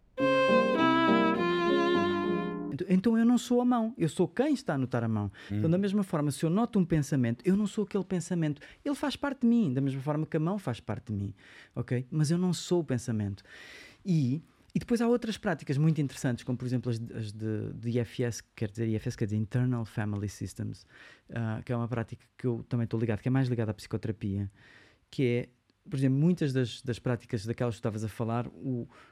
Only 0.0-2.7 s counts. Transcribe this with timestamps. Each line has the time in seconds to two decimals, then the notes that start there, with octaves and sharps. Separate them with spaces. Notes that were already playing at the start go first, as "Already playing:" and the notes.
0.19 C#3 C5
0.48 G3 A#3
0.77 C3 E4
1.07 G3 A#3
1.36 F3 F4
1.65 G#3 C#4
1.95 G2
2.23 F3 G#3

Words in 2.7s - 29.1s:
Então, então eu não sou a mão, eu sou quem está a notar a mão. Então, da mesma forma, se eu noto um pensamento, eu não sou aquele pensamento. Ele faz parte de mim, da mesma forma que a mão faz parte de mim, ok? Mas eu não sou o pensamento. E, e depois há outras práticas muito interessantes, como por exemplo as, de- as de, de IFS, que quer dizer IFS, quer dizer Internal Family Systems, ah, que é uma prática que eu também estou ligado, que é mais ligada à psicoterapia, que é, por exemplo, muitas das, das práticas daquelas que estavas a falar, o,